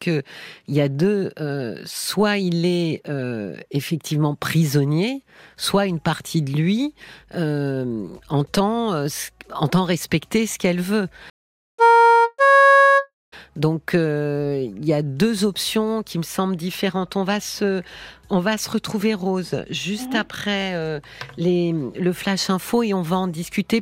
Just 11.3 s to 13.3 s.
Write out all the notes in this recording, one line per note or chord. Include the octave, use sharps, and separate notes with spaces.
A#4
C#5